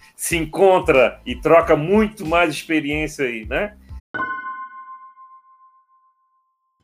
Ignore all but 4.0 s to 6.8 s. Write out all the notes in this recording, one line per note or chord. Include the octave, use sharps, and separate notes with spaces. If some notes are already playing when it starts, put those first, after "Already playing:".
C6 F#6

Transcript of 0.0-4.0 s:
se encontra e troca muito mais experiência aí, né?